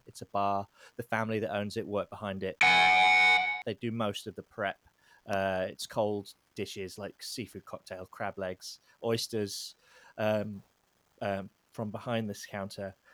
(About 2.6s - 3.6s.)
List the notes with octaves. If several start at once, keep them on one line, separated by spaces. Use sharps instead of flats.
F#5 G#5